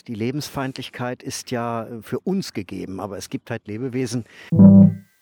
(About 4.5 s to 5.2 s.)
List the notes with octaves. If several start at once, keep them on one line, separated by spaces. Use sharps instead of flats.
G#2 E3 G3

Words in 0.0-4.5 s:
Die Lebensfeindlichkeit ist ja äh, für uns gegeben, aber es gibt halt Lebewesen,